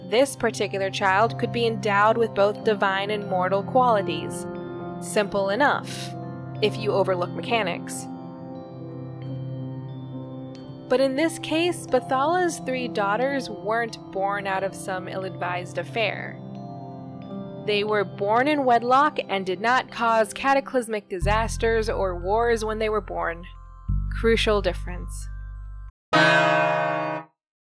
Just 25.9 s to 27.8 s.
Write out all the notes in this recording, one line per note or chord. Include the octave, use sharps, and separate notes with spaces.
C#3 E3 D#4